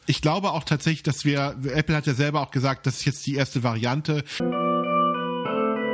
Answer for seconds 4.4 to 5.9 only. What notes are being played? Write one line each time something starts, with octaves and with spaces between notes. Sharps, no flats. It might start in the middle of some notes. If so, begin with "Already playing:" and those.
Already playing: F3 B3
D5
D5
B4
D3 A3 C4 A4
B4